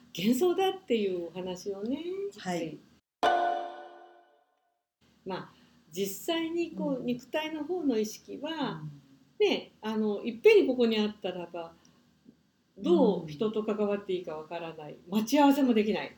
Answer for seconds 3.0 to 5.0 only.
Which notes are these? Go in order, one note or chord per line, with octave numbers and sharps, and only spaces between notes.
F4 D5 F#5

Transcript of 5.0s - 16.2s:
まあ実際にこう、うん。肉体の方の意識うは、ん。ね、あのいっぺんにここにあったらば。どううん。人と関わっていいかわからない。待ち合わせもできない。